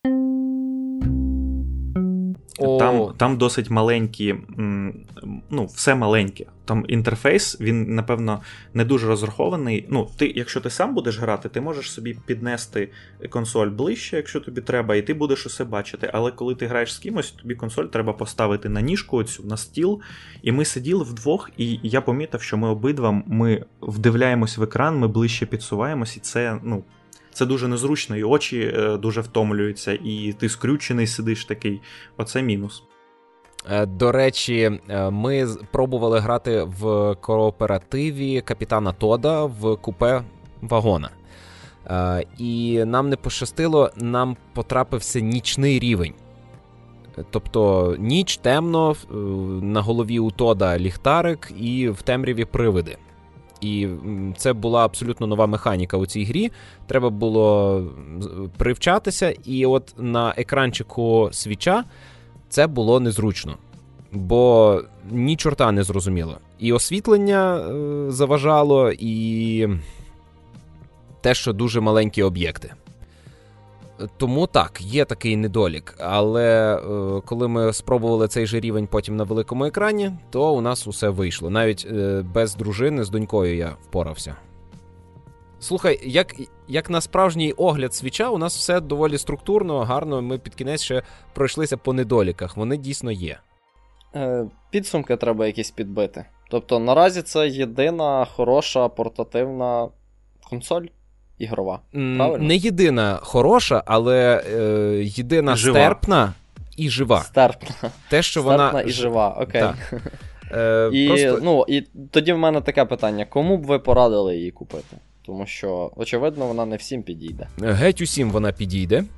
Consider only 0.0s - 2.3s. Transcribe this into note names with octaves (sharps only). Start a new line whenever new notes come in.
C4
C2 C3
F#3